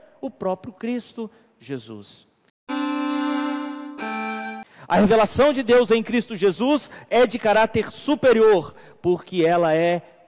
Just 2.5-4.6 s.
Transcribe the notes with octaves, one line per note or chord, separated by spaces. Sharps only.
C4 D4
A3 G5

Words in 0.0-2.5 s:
o próprio Cristo Jesus.